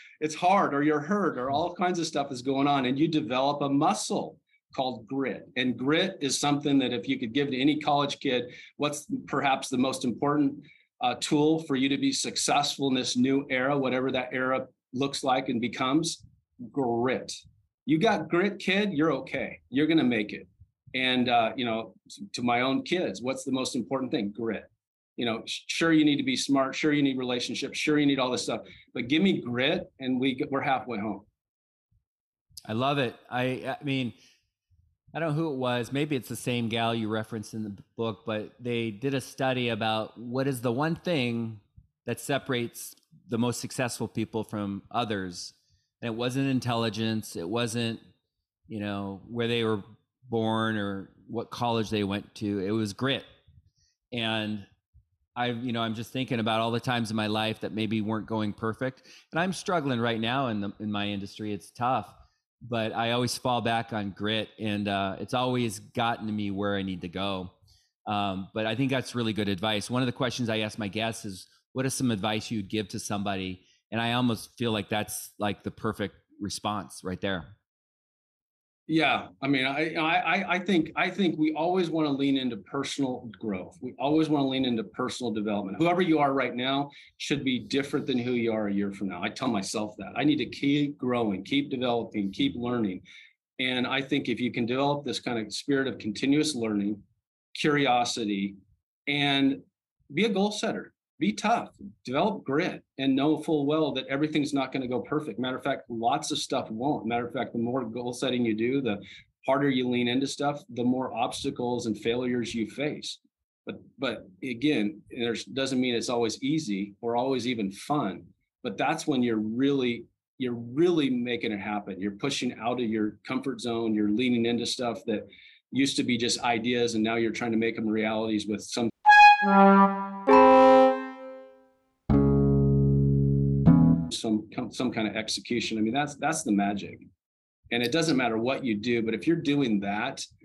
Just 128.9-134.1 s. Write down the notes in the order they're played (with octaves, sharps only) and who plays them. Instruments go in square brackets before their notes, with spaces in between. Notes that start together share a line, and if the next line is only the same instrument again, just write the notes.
[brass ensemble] G#5
G3
[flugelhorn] C4 [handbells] G#4 A5 B5
[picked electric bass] C#2 C#3
E1 E3 B3 C#4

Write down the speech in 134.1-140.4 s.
some some kind of execution. I mean that's that's the magic. And it doesn't matter what you do but if you're doing that